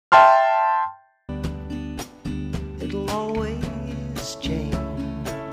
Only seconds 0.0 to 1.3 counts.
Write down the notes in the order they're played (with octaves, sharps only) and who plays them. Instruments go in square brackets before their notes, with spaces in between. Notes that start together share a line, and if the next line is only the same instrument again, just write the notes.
[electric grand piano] E5 G5 A5 C6 F6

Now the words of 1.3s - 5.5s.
It'll always change,